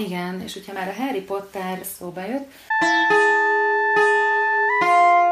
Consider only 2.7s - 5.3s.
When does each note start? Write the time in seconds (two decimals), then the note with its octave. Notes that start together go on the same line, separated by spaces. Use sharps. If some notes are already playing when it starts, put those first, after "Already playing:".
Already playing: A5
2.81 E4
3.10 G#4
3.96 G#4
4.70 B5
4.81 F4 C6